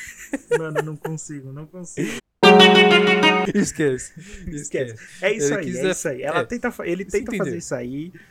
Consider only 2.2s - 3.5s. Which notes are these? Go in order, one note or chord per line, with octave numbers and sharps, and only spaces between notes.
F#3 G#3 G4
F#4
F#4
F4
F#4
D#4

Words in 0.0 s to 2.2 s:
Mano, não consigo, não consigo.